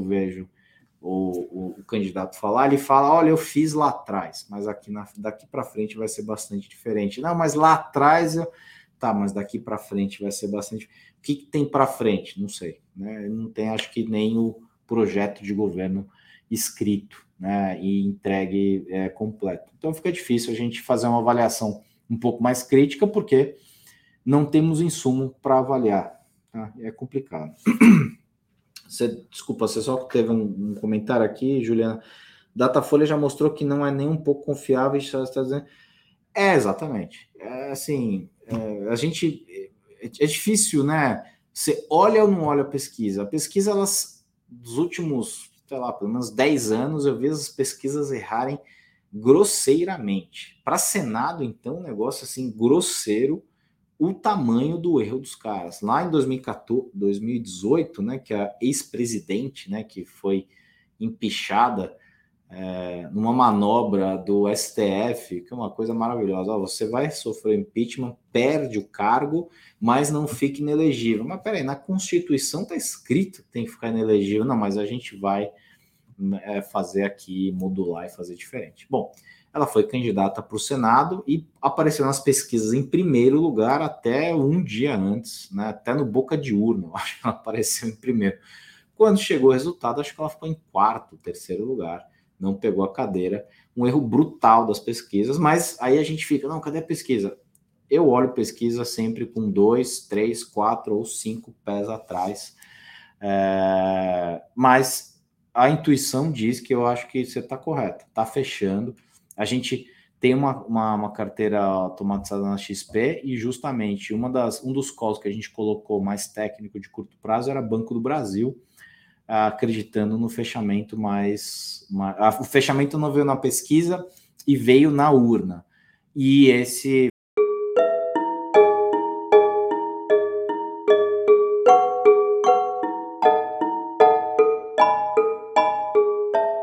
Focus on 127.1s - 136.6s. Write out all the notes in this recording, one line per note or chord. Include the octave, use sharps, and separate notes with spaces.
G#4
B4 E5
E4
G#4 D#5 G#5
E4
G#4 D#5 G#5
E4
G#4 D#5
E4
G#4 D#5
G#4
B4 F#5 C#6
G#4
B4 F#5 C#6
E4
A4 D#5 F#5 A5
E4
A4 D#5 F#5 A5
A4
D#5 G#5 B5
A4
D#5 G#5 B5
G#4
C#5 E5 A5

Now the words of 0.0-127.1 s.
vejo o, o, o, candidato falar, ele fala: olha, eu fiz lá atrás, mas aqui na, daqui para frente vai ser bastante diferente. Não, mas lá atrás eu. Tá, mas daqui para frente vai ser bastante. O que, que tem para frente? Não sei. Né? Não tem, acho que, nem o projeto de governo escrito né, e entregue é, completo. Então fica difícil a gente fazer uma avaliação um pouco mais crítica, porque não temos insumo para avaliar. Tá? É complicado. Você, desculpa, você só teve um, um comentário aqui, Juliana. Datafolha já mostrou que não é nem um pouco confiável. Está dizendo... É, exatamente. É, assim, é, a gente. É, é, difícil, né? Você olha ou não olha a pesquisa? A pesquisa, elas, dos últimos, sei lá, pelo menos 10 anos, eu vejo as pesquisas errarem grosseiramente. Para Senado, então, um negócio assim, grosseiro o tamanho do erro dos caras. Lá em 2014, 2018, né, que a ex-presidente, né, que foi empichada é, numa manobra do STF, que é uma coisa maravilhosa. Ó, você vai sofrer impeachment, perde o cargo, mas não fique inelegível. Mas peraí, na Constituição está escrito que tem que ficar inelegível. Não, mas a gente vai é, fazer aqui, modular e fazer diferente. Bom, ela foi candidata para o Senado e apareceu nas pesquisas em primeiro lugar até um dia antes, né? até no boca de urna, eu acho que ela apareceu em primeiro. Quando chegou o resultado, acho que ela ficou em quarto, terceiro lugar, não pegou a cadeira. Um erro brutal das pesquisas, mas aí a gente fica, não, cadê a pesquisa? Eu olho pesquisa sempre com dois, três, quatro ou cinco pés atrás. É... Mas a intuição diz que eu acho que você está correto, está fechando a gente tem uma, uma, uma, carteira automatizada na XP e justamente uma das, um dos calls que a gente colocou mais técnico de curto prazo era Banco do Brasil, acreditando no fechamento mais, o fechamento não veio na pesquisa e veio na urna. E esse